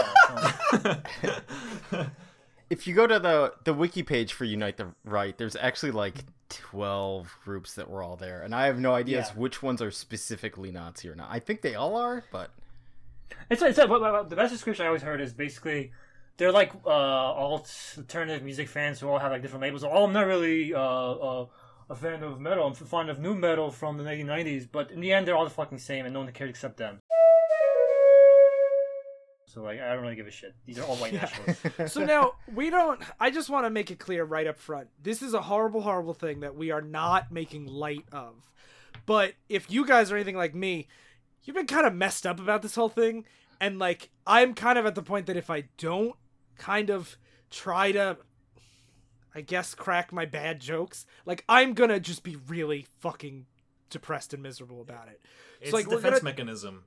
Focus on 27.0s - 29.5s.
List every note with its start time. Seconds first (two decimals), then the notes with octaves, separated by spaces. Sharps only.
27.11 E5
27.49 D#5
27.62 C#5
27.75 B4
27.87 C#5